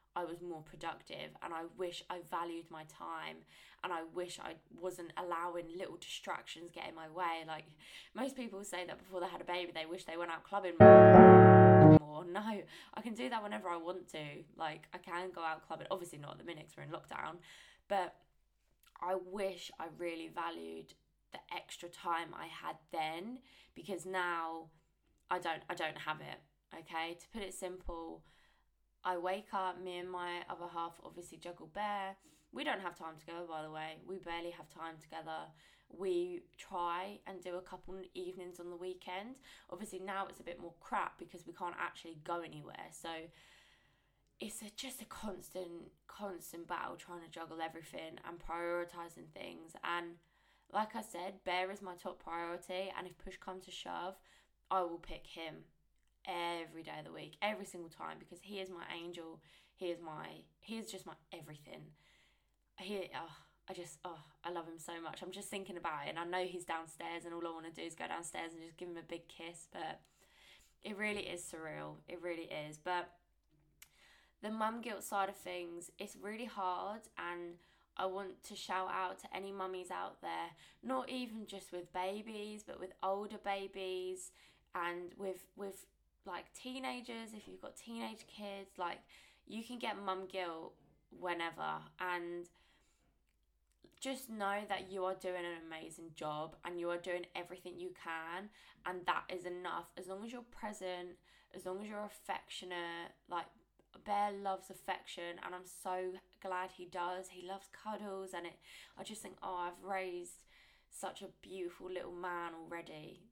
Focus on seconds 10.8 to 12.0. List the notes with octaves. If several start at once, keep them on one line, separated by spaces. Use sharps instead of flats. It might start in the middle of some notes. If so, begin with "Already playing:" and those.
Already playing: A2 F#3 C#5 D#5
A2 F#3
D#3